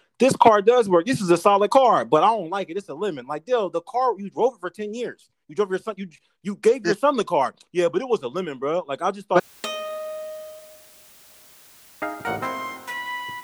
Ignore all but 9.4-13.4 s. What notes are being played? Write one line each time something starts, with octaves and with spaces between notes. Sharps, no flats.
D#5
D#4 G#4 F5
A1 A#2 A#4 F#5
C4 E4 C6
B5